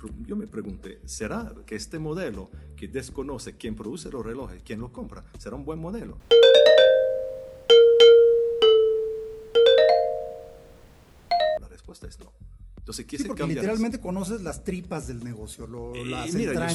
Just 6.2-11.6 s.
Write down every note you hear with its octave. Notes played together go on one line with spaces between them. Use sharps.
A#4
C5
D5
D#5
C5
A#4
A#4
A4
A#4
C5
D#5
F5
F5
D#5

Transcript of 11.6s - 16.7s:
La respuesta es no. Entonces Sí, quise porque literalmente conoces las tripas del negocio, lo, Eh, las mira, yo